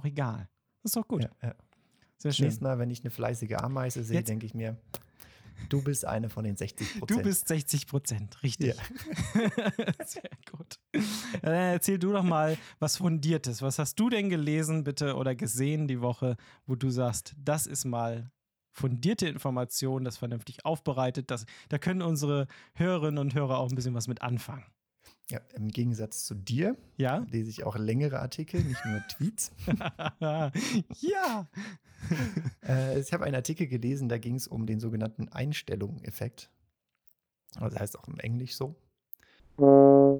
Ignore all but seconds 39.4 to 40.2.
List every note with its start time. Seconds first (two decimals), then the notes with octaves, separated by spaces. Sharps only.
39.60 C#3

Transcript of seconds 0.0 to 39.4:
egal. Das ist doch gut. Ja, ja. Sehr schön. Nächstes Mal, wenn ich eine fleißige Ameise sehe, denke ich mir, Du bist eine von den 60 Prozent. Du bist 60 Prozent, richtig. Ja. Sehr gut. Dann erzähl du doch mal was Fundiertes. Was hast du denn gelesen, bitte, oder gesehen die Woche, wo du sagst, das ist mal fundierte Information, das vernünftig aufbereitet. Das, da können unsere Hörerinnen und Hörer auch ein bisschen was mit anfangen. Ja, im Gegensatz zu dir ja? lese ich auch längere Artikel, nicht nur Tweets. ja. äh, ich habe einen Artikel gelesen, da ging es um den sogenannten Einstellung-Effekt. Also das heißt auch im Englisch so.